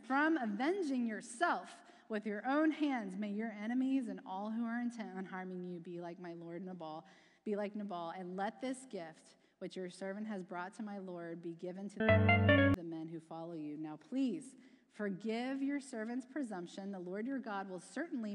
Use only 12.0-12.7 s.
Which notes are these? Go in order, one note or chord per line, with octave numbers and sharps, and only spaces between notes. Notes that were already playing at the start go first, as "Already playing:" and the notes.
Already playing: A3
G2 E5
F5
C#4 D5
C#5